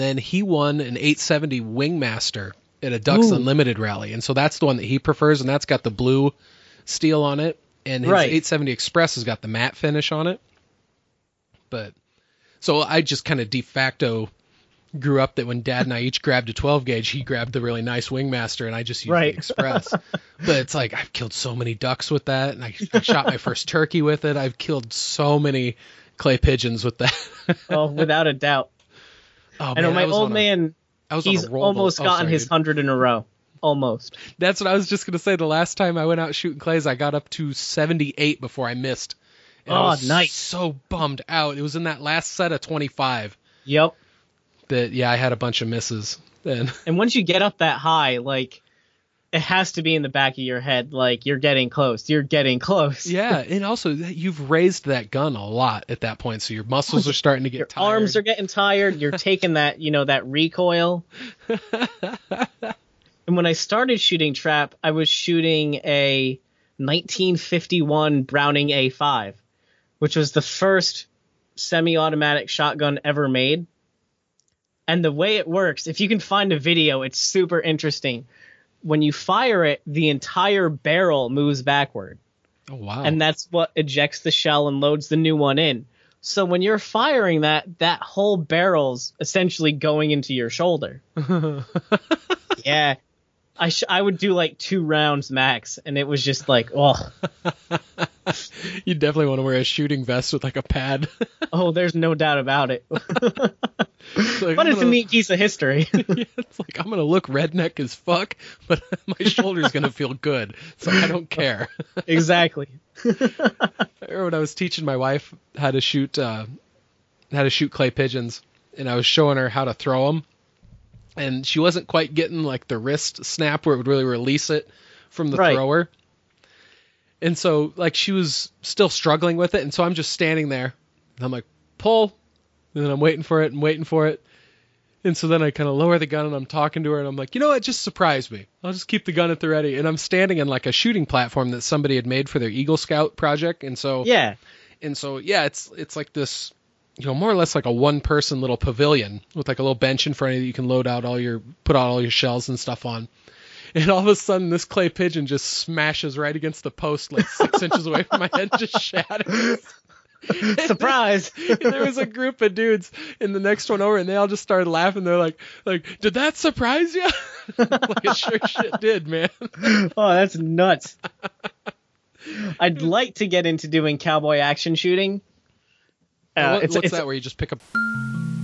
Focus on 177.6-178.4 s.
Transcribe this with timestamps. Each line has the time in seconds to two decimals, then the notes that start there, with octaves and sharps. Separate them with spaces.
177.75 A3 F6
177.95 C3
178.14 E3